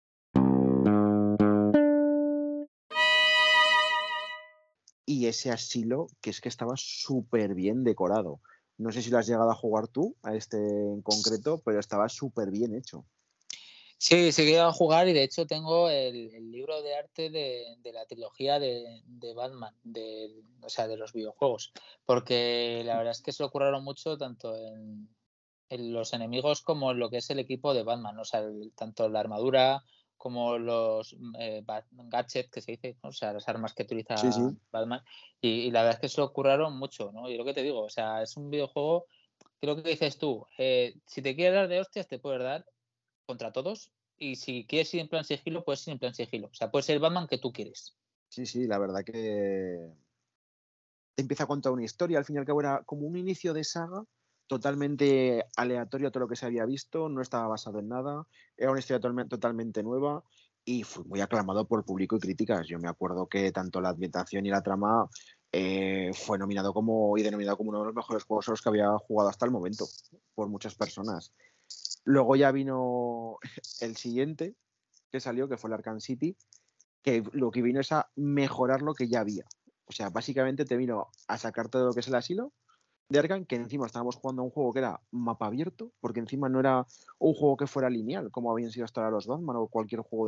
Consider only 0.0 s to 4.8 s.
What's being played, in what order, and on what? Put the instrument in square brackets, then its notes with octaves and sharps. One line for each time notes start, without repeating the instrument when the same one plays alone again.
[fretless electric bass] C2
G#2
G#2
D4
[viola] D#5 B5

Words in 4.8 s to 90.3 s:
Y ese asilo, que es que estaba súper bien decorado. No sé si lo has llegado a jugar tú, a este en concreto, pero estaba súper bien hecho. Sí, sí que a jugar y de hecho tengo el, libro de arte de, la trilogía de, Batman, de, o sea, de los videojuegos, porque la verdad es que se lo curraron mucho tanto en, los enemigos como en lo que es el equipo de Batman, o sea, tanto la armadura, como los eh, gadgets que se dice, o sea, las armas que utiliza Batman. Y, la verdad es que se lo curraron mucho, ¿no? Y lo que te digo, o sea, es un videojuego, creo que dices tú, eh, si te quieres dar de hostias, te puedes dar contra todos. Y si quieres ir en plan sigilo, puedes ir en plan sigilo. O sea, puede ser el Batman que tú quieres. Sí, sí, la verdad que empieza a contar una historia. Al fin y al cabo era como un inicio de saga totalmente aleatorio a todo lo que se había visto, no estaba basado en nada, era una historia totalmente nueva y fue muy aclamado por público y críticas. Yo me acuerdo que tanto la ambientación y la trama eh, fue nominado como y denominado como uno de los mejores juegos los que había jugado hasta el momento por muchas personas. Luego ya vino el siguiente que salió, que fue el Arkham City, que lo que vino es a mejorar lo que ya había. O sea, básicamente te vino a sacar todo lo que es el asilo, de Arkham que encima estábamos jugando a un juego que era mapa abierto, porque encima no era un juego que fuera lineal, como habían sido hasta ahora los Batman o cualquier juego